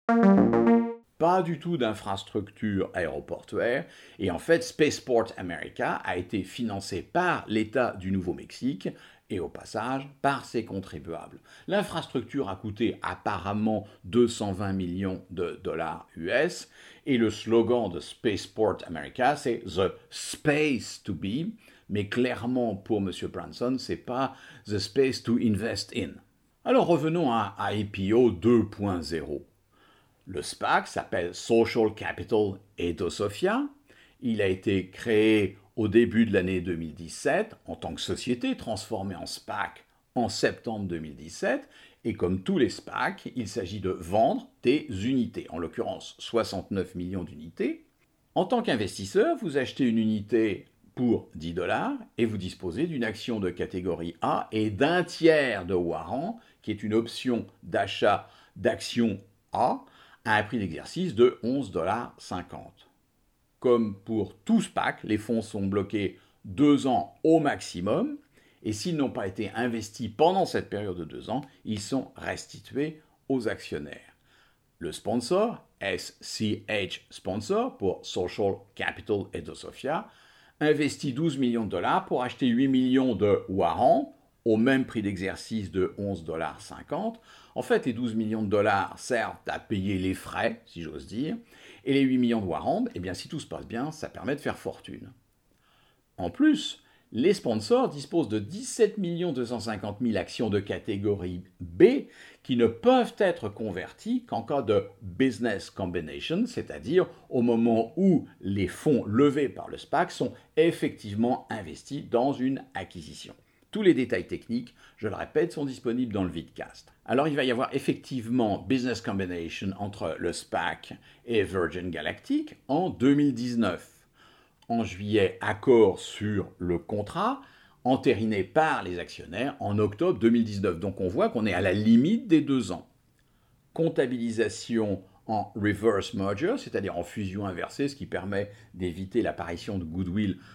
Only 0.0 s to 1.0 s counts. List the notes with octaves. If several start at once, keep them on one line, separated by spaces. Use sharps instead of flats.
A#3
G3
A#1
A#2
A#3